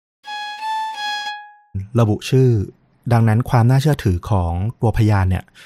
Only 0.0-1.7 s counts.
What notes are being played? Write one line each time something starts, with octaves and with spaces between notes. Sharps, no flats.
G#5
A5
G#5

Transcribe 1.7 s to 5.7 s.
ระบุชื่อดังนั้นความน่าเชื่อถือของตัวพยานเนี่ย